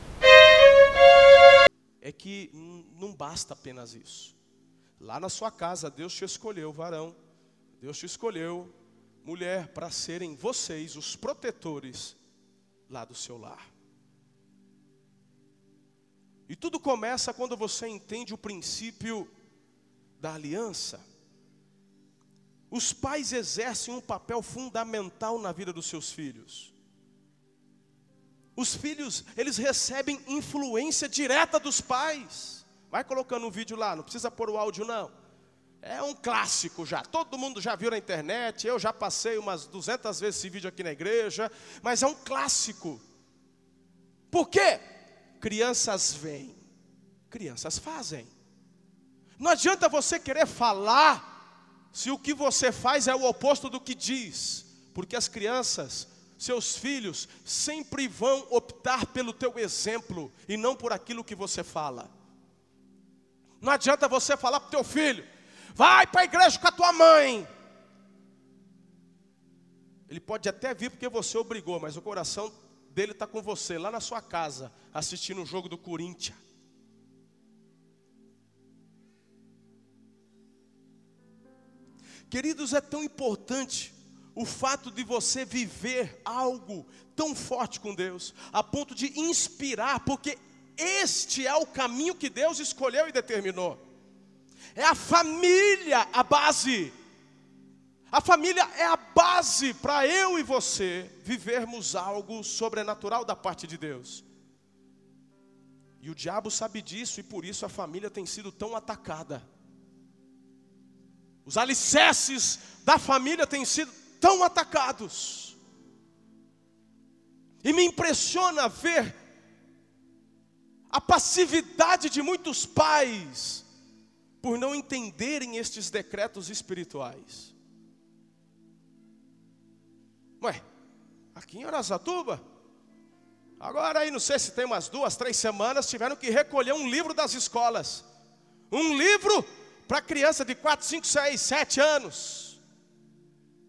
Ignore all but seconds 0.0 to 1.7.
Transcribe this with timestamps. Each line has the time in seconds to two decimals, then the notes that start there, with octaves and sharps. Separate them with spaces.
0.23 C5 D#5
0.59 C#5
0.94 C#5 F5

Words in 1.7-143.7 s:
é que não basta apenas isso. Lá na sua casa, Deus te escolheu, varão. Deus te escolheu, mulher, para serem vocês os protetores lá do seu lar. E tudo começa quando você entende o princípio da aliança. Os pais exercem um papel fundamental na vida dos seus filhos. Os filhos, eles recebem influência direta dos pais. Vai colocando um vídeo lá, não precisa pôr o áudio não. É um clássico já, todo mundo já viu na internet, eu já passei umas 200 vezes esse vídeo aqui na igreja, mas é um clássico. Por quê? Crianças vêm, crianças fazem. Não adianta você querer falar se o que você faz é o oposto do que diz, porque as crianças, seus filhos, sempre vão optar pelo teu exemplo e não por aquilo que você fala. Não adianta você falar para o teu filho, Vai para a igreja com a tua mãe. Ele pode até vir porque você obrigou, mas o coração dele está com você, lá na sua casa, assistindo o jogo do Corinthians. Queridos, é tão importante o fato de você viver algo tão forte com Deus, a ponto de inspirar, porque este é o caminho que Deus escolheu e determinou. É a família a base. A família é a base para eu e você vivermos algo sobrenatural da parte de Deus. E o diabo sabe disso e por isso a família tem sido tão atacada. Os alicerces da família têm sido tão atacados. E me impressiona ver a passividade de muitos pais por não entenderem estes decretos espirituais. Ué, aqui em Arasatuba, agora aí não sei se tem umas duas, três semanas, tiveram que recolher um livro das escolas. Um livro para criança de 4, 5, 6, 7 anos.